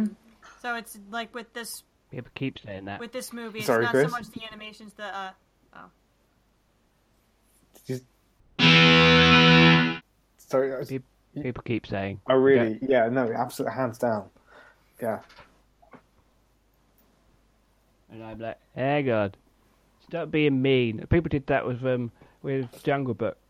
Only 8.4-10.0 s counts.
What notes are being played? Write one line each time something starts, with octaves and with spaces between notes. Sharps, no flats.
E3 B3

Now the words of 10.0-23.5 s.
sorry, I, Peop- People keep saying. I really, yeah, no, absolutely, hands down, yeah. And I'm like, hey God, stop being mean. People did that with um with Jungle Book.